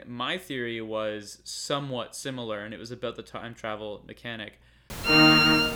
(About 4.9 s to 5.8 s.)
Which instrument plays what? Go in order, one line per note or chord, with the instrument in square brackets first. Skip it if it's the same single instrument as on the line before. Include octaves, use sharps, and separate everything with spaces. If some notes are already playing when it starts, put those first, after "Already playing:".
[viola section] D#3 A#3 D#4 [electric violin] F6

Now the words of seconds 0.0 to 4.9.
My theory was somewhat similar, and it was about the time travel mechanic.